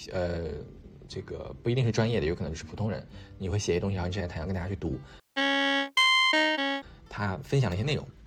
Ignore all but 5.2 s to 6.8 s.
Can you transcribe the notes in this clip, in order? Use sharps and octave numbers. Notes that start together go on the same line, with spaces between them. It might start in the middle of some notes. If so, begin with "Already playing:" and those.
C#4
C6
D#4
C#4